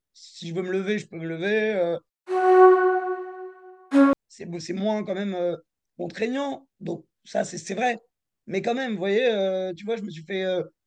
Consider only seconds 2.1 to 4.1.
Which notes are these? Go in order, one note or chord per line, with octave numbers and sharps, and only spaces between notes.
F#4
C#4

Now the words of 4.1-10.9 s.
c'est c'est moins quand même contraignant. Donc, ça, c'est vrai. Mais quand même, vous voyez, euh, tu vois, je me suis fait, euh,